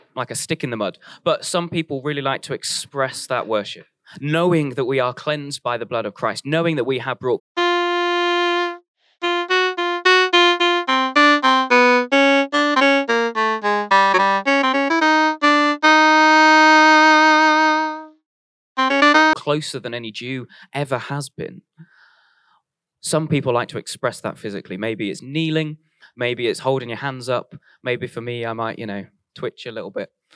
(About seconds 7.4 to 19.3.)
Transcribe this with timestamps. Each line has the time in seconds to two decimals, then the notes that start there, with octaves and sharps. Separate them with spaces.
7.58 F4
9.23 F4
9.50 F#4
9.78 F4
10.06 F#4
10.33 F4
10.60 F4
10.88 C4
11.16 D4
11.43 C4
11.71 B3
12.12 C#4
12.54 D4
12.76 C4
12.81 C#4
13.09 A#3
13.36 A3
13.64 G#3
13.91 G3
14.14 F#3
14.19 G3
14.47 C#4
14.63 C4
14.74 C#4
14.90 E4
15.01 D#4
15.43 D4
15.84 D#4
18.78 C4
18.90 C#4
19.02 D4
19.14 D#4